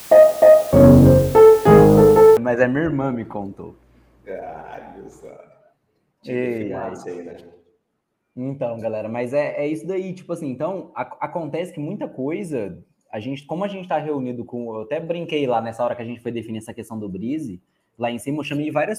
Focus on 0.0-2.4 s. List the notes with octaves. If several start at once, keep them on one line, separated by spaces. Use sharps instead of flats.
D#5
D#5
F#1 E2 C#3 C#5
C5
A4
G#1 G#2 D#3 G#3 G#4
A4
A4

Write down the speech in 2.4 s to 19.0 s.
mas a minha irmã me contou. Ah, viu só. Ei, aí, né? Então, galera, mas é, é isso daí, tipo assim, então a, acontece que muita coisa, a gente, como a gente tá reunido com, eu até brinquei lá nessa hora que a gente foi definir essa questão do Brise, lá em cima eu chamei várias